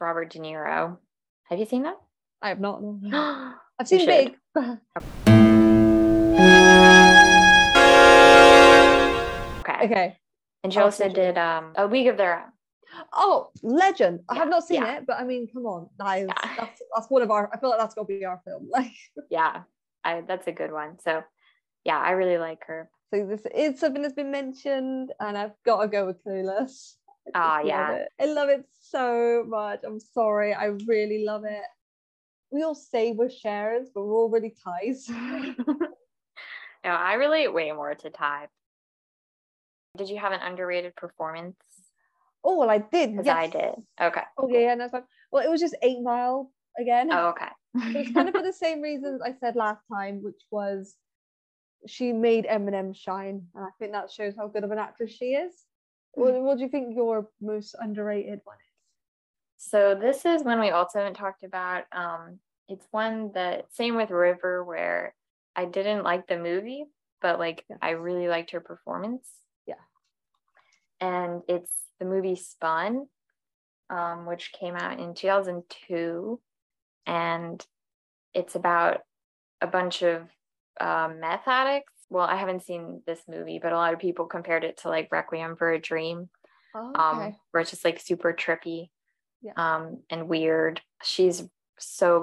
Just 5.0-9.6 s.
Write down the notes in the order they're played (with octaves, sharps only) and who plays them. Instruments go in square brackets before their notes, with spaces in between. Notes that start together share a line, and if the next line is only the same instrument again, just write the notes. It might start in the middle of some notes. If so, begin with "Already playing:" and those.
[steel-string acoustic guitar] A2
[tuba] F#3 [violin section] G#5
[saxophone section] C#4 F4 G4 A#4 C5